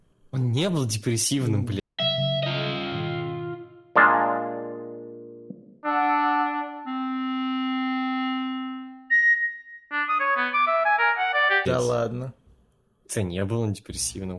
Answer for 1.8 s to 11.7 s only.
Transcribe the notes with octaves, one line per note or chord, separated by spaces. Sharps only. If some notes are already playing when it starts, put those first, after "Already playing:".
C3 F#3 E5
C#3 F#3
F4 D#5
G#2 B2 D#3
A#2 G#3 D4 F5 A5
D4 F#5 A5 E6
C4
A#6
D4
D#6
C#5
B3
D6
E5
G#5
A#4
F#5
D5
G4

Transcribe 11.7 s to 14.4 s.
Да ладно. Это не был он депрессивным.